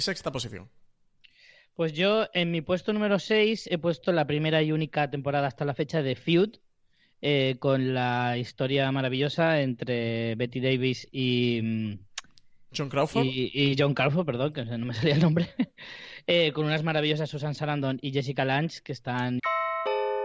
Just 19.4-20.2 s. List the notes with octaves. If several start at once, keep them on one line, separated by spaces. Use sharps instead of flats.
E5 C6 E6 A#6 C#7
G#4 C5 D#5 A5